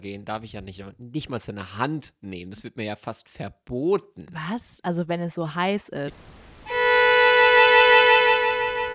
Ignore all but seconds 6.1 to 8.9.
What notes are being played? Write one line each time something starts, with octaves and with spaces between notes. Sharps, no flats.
A4 B4